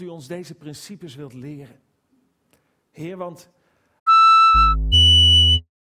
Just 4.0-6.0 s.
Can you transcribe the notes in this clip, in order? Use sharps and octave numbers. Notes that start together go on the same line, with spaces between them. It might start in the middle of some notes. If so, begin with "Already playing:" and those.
E6
G#1
E2 F#7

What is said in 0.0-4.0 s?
u ons deze principes wilt leren. Heer, want